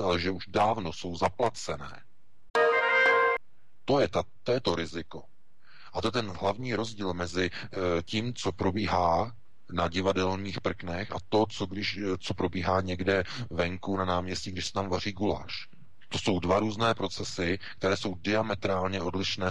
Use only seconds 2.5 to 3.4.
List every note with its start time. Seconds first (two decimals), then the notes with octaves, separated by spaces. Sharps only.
2.55 A#3 D#5
2.72 C5
2.81 A#4
2.89 C5
3.06 A#3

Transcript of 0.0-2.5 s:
ale že už dávno jsou zaplacené.